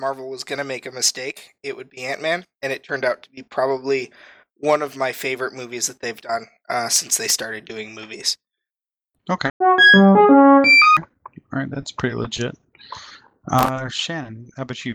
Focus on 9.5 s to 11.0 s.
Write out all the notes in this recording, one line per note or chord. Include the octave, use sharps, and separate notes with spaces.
F#4
G#6
G3
G#4
C#4
C#4
D7
D#6